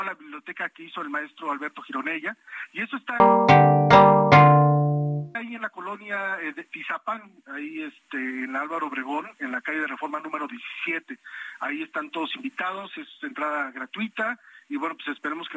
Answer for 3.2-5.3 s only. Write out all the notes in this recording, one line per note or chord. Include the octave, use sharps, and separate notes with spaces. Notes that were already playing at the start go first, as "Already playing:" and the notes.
Already playing: G3 A#3
D3 G4
G3 A#3
D3 F4